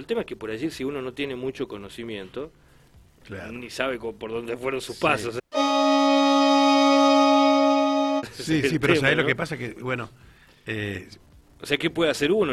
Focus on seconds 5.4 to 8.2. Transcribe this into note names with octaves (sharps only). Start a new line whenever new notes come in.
C#4 D#5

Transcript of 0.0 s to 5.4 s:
El tema es que por allí, si uno no tiene mucho conocimiento, ni sabe por dónde fueron sus pasos.